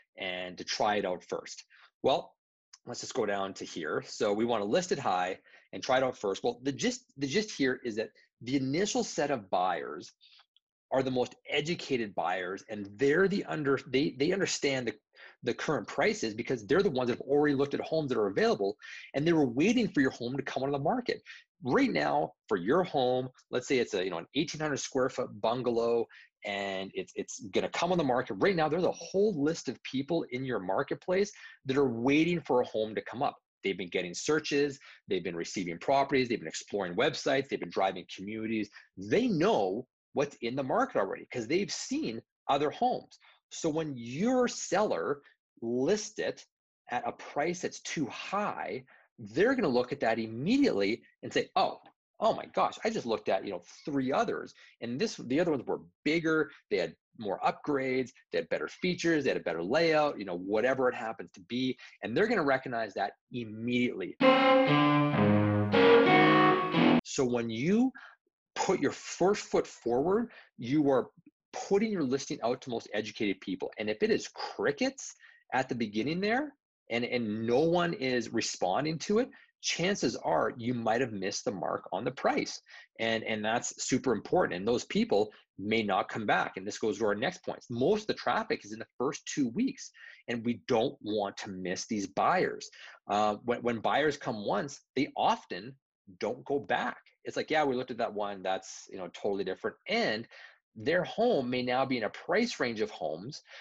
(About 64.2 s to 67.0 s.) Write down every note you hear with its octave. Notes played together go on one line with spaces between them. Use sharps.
C#4 C5
D3
D2 G#2
A#3 C#4
D#3 F#4
B2 E3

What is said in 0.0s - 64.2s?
and to try it out first. Well, let's just go down to here. So we want to list it high and try it out first. Well, the gist, the gist here is that the initial set of buyers are the most educated buyers and they're the under they they understand the the current prices because they're the ones that have already looked at homes that are available and they were waiting for your home to come on the market. Right now for your home let's say it's a you know an 1800 square foot bungalow and it's it's going to come on the market right now there's a whole list of people in your marketplace that are waiting for a home to come up. They've been getting searches they've been receiving properties they've been exploring websites they've been driving communities. They know what's in the market already because they've seen other homes so when your seller lists it at a price that's too high they're going to look at that immediately and say oh oh my gosh, I just looked at, you know, three others and this, the other ones were bigger. They had more upgrades, they had better features, they had a better layout, you know, whatever it happens to be. And they're going to recognize that immediately.